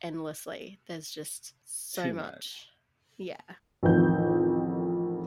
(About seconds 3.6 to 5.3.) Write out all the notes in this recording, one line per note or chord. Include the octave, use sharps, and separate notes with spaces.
A1 F2 D#3 G6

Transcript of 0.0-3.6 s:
endlessly. There's just so much. much. Yeah.